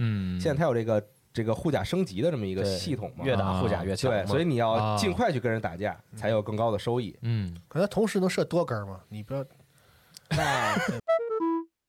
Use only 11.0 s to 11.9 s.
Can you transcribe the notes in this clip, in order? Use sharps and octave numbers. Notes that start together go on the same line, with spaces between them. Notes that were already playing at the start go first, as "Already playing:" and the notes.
E5
A#4
A4
E4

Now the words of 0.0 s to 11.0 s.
嗯，现在它有这个这个护甲升级的这么一个系统嘛，越打护甲越强。对，所以你啊要尽快去跟人打架，才有更高的收益。嗯可能同时能射多根儿嘛？你不要，